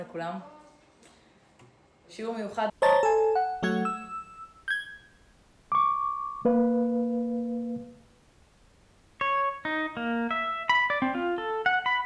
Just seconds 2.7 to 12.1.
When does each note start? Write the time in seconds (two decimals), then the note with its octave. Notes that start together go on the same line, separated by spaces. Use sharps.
2.82 C5 C#5 D#5 A5 A#5 A6
3.03 A4 G#5
3.35 F#5
3.63 F#3 A3 F#4 F#5 G#6
3.85 E6
4.68 G6 G#6
5.72 C#6 D6
6.45 A#3 B4 F5
9.21 C#5
9.65 D#4
9.97 A#3
10.31 E5
10.69 B5
10.90 D5
11.02 C4
11.15 F4
11.38 A4
11.66 F#5
11.86 B5